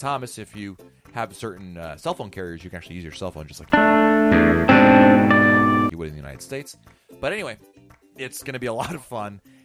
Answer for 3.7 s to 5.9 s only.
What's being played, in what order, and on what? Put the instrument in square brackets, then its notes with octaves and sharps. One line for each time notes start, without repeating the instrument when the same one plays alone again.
[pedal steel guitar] A3 D4
[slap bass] E2
[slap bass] G#2 B2 [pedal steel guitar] C4 D4
[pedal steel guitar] D5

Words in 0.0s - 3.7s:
Thomas, if you have certain uh, cell phone carriers, you can actually use your cell phone just like